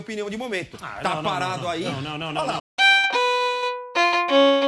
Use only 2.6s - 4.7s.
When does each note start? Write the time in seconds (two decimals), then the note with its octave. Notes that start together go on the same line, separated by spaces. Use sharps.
2.78 G5
3.12 B4
3.95 F4
4.28 C#4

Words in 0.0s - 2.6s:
opinião, de momento. Ah, tá não, parado não, não. aí. Não, não, não, não, Olha lá,